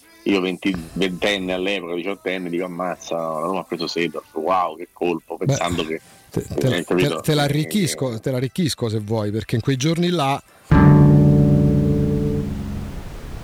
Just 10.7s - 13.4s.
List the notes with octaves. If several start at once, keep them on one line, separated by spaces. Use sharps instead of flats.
C#2 F#2 D3